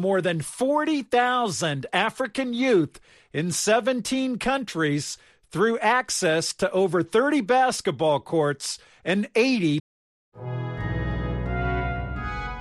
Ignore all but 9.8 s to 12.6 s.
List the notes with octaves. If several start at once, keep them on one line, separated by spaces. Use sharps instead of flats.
B2 E3 G#4
B1 G#2 D#3 D#4
D2 D3
C#2 C#4 F#4 B4 F5
G2
F#1 G#4 B4 F#5 G#5